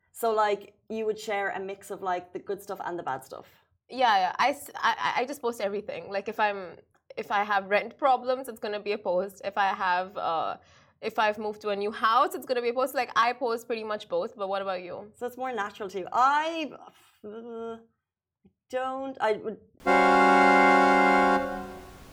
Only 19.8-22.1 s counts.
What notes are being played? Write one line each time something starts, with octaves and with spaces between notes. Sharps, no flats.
G3 C#4 F#4 C5 F5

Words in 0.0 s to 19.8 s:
So, like, you would share a mix of like the good stuff and the bad stuff. Yeah, yeah. I, I, I just post everything. Like if I'm if I have rent problems, it's gonna be a post. If I have uh, if I've moved to a new house, it's gonna be a post. Like I post pretty much both. But what about you? So it's more natural to you. I uh, don't, I would